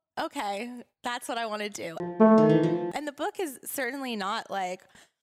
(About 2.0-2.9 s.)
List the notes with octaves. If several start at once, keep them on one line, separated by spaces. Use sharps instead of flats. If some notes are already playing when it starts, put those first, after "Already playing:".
Already playing: F3
A3
D#3
E3
F3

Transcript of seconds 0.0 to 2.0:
okay, that's what I want to do.